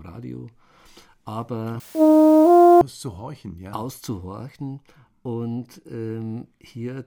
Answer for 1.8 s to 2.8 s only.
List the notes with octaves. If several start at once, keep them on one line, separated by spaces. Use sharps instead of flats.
D#4
F4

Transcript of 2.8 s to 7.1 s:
auszuhorchen, ja. Auszuhorchen. Und ähm, hier